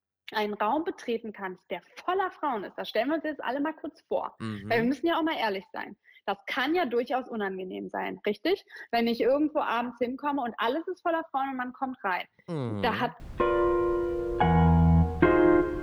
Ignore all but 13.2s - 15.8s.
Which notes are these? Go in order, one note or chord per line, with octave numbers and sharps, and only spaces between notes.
F4 A#4 B4 D5
E2 A#4 F#5 G#5
D#4 F4 F#4 G#4 C5 D#5